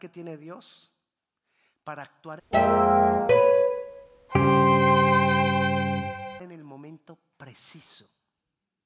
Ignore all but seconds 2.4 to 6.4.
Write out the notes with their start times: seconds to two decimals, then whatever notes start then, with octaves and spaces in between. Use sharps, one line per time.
2.53 F2 G#3 A#3 E5 G5
3.29 B4 C#5
4.35 G2 C#3 G4 C5 G5 C6